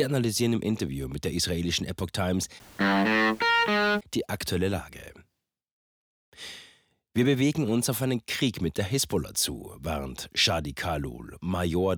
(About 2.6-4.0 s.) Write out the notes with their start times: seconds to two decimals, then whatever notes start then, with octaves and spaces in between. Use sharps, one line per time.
2.80 G2
3.05 A2
3.42 A#4
3.68 G#3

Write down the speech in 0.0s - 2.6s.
analysieren im Interview mit der israelischen Epoch Times